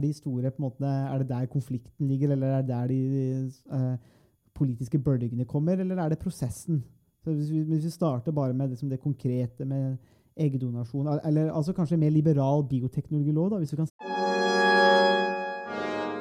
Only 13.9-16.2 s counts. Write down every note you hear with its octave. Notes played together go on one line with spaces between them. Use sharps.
F#3 G3 A#3 C#4 G#5
G1 G#2 F#3 G#3 A#3